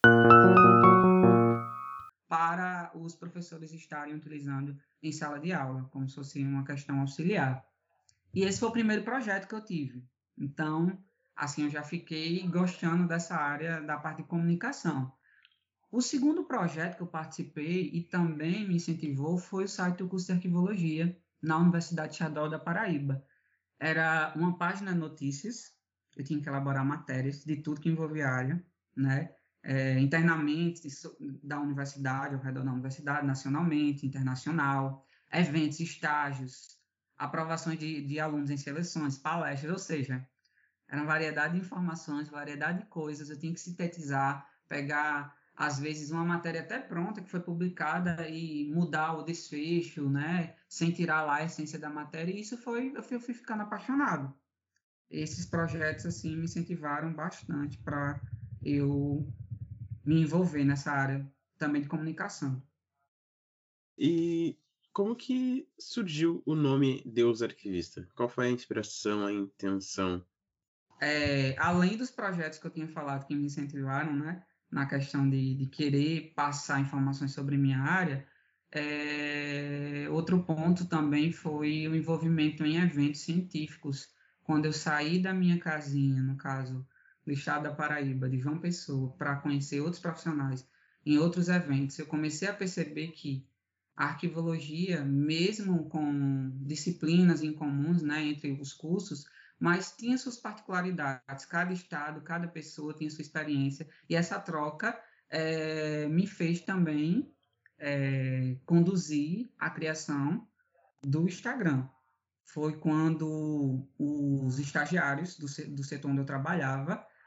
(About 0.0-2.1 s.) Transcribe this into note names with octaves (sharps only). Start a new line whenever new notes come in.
A#2 F#6
A#2
E6
F#3
D#6
A#2
F#3 C#6
F#3
A#2